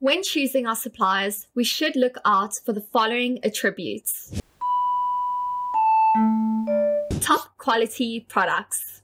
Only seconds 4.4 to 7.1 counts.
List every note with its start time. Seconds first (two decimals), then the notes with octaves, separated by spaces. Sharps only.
4.61 B5
5.74 A5
6.15 A3
6.67 D5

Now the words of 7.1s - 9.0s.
Top quality products.